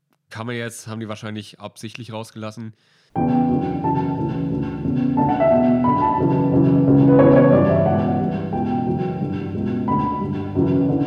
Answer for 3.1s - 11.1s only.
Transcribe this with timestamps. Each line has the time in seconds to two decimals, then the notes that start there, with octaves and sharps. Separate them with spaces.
3.16 E2 C#3 E3 G5
3.49 F#2 D3
3.84 F#2 C#3 E3 A5
4.17 D2 C#3 E3
4.50 D2 D3
4.84 E2 C#3 E3
5.17 D2 D3 A5
5.29 F#5
5.40 E5
5.51 E2 B2
5.84 F#2 D3 B5
6.02 A5
6.18 F#2 C#3 E3
6.51 F#2 C#3 E3
6.86 C#2 C#3 E3
7.08 B4
7.19 E2 C#3 E3 C#5
7.36 C#5
7.52 G2 E3 D5
7.70 E5
7.85 C#2 B2 F#5
8.20 G2 E3
8.53 C#2 B2 G5
8.86 F#2 C#3 E3
9.21 G2 D3
9.54 C#2 B2
9.88 D2 D3 B5
10.21 G2 D3
10.55 F#2 C#3 E3
10.89 D3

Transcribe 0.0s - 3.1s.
kann man jetzt, haben die wahrscheinlich absichtlich rausgelassen.